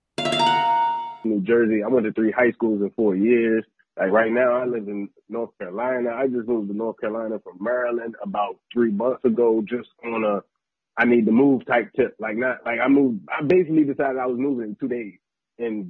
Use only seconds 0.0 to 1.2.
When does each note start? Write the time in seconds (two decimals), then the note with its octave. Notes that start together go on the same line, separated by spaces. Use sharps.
0.18 F5
0.25 E5
0.32 F5
0.39 A#5
0.46 F#5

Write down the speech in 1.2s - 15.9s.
New Jersey. I went to three high schools in four years. Like right now, I live in North Carolina. I just moved to North Carolina from Maryland about three months ago, just on a I need to move type tip. Like not like I moved. I basically decided I was moving in two days and